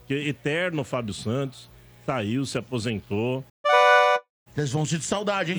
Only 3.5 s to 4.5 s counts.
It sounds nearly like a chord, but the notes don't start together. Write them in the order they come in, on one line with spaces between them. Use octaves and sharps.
D5 F#5 B4